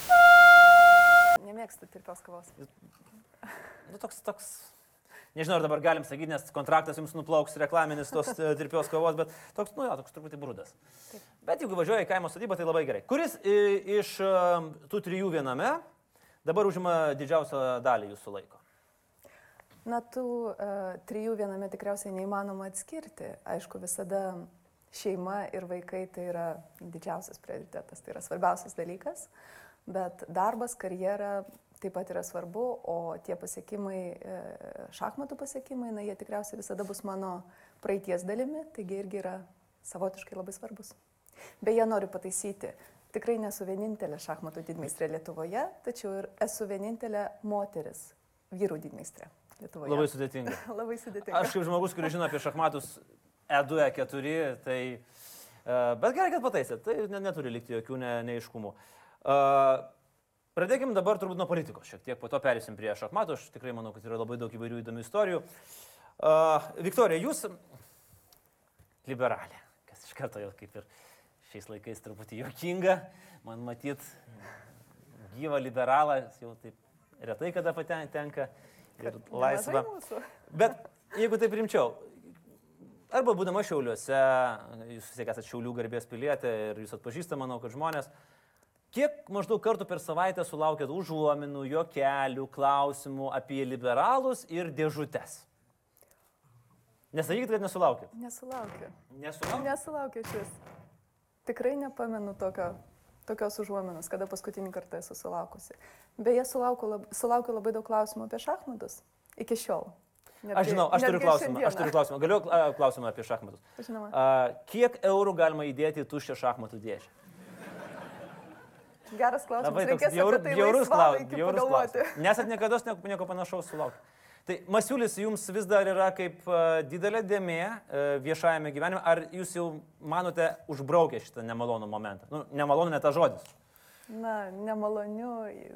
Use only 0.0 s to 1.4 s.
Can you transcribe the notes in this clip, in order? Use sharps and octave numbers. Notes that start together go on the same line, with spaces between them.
F5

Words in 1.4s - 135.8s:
nemėgstu tirpios kavos. Nu, toks, toks. Nežinau, ar dabar galim sakyti, nes kontraktas jums nuplauks reklaminis tos e, tirpios kavos, bet toks, nu jo, toks truputį brūdas. Bet jeigu važiuoja į kaimo sodybą, tai labai gerai. Kuris i, iš e, tų trijų viename dabar užima didžiausią dalį jūsų laiko? Na, tų uh, trijų viename tikriausiai neįmanoma atskirti. Aišku, visada šeima ir vaikai tai yra didžiausias prioritetas, tai yra svarbiausias dalykas, bet darbas, karjera taip pat yra svarbu, o tie pasiekimai, e, šachmatų pasiekimai, na, jie tikriausiai visada bus mano praeities dalimi, taigi irgi yra savotiškai labai svarbus. Beje, noriu pataisyti, tikrai nesu vienintelė šachmatų didmeistrė Lietuvoje, tačiau ir esu vienintelė moteris vyrų didmeistrė Lietuvoje. Labai sudėtinga. Labai sudėtinga. Aš kaip žmogus, kuris žino apie šachmatus E E2, E4, tai... Uh, bet gerai, kad pataisėt, tai ne, neturi likti jokių ne, neiškumų. Uh, Pradėkime dabar turbūt nuo politikos šiek tiek, po to perėsim prie šachmatų, aš tikrai manau, kad yra labai daug įvairių įdomių istorijų. Uh, Viktorija, jūs liberalė, kas iš karto jau kaip ir šiais laikais truputį juokinga, man matyt, gyvą liberalą jau taip retai kada patenka ir laisvą. Bet jeigu taip rimčiau, arba būdama Šiauliuose, jūs vis tiek esate Šiaulių garbės pilietė ir jūs atpažįstate, manau, kad žmonės, kiek maždaug kartų per savaitę sulaukėt užuominų, juokelių, klausimų apie liberalus ir dėžutes? Nesakykit, kad nesulaukėt. Nesulaukiu. Nesulaukėt? Nesulaukiu šis. Tikrai nepamenu tokio, tokios užuominos, kada paskutinį kartą esu sulaukusi. Beje, sulaukiu, lab, sulaukiu labai daug klausimų apie šachmatus. Iki šiol. Aš žinau, aš turiu netgi klausimą. Aš šiandieną. turiu klausimą. Galiu klausimą apie šachmatus. Žinoma. Kiek eurų galima įdėti į tuščią šachmatų dėžę? Geras klausimas. Labai toks apie tai bjaurus klausimas. Bjaurus klausimas. Nesat niekada nieko, nieko panašaus sulaukti. Tai Masiulis jums vis dar yra kaip a, didelė dėmė a, viešajame gyvenime. Ar jūs jau manote užbraukę šitą nemalonų momentą? Nu, nemalonų net tas žodis. Na, nemaloniu